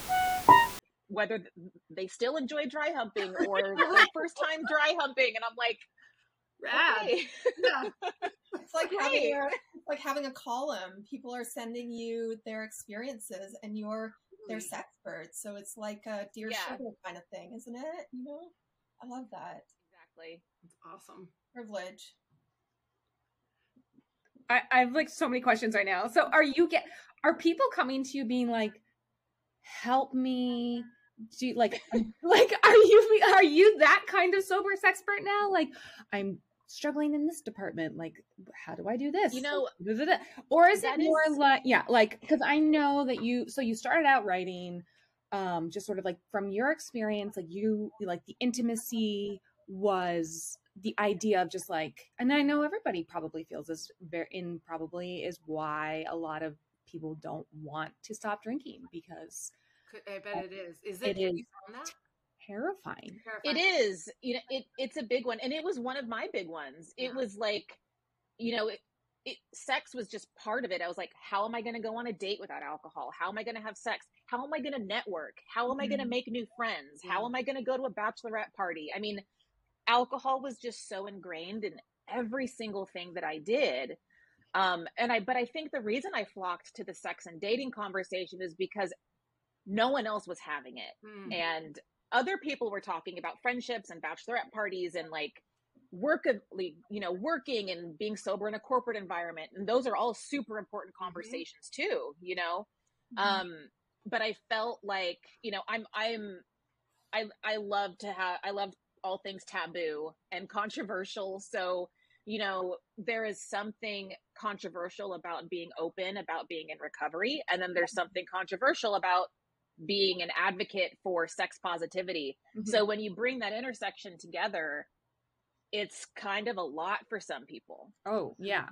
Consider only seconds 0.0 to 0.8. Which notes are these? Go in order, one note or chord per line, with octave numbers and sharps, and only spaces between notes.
F#5
A#5 B5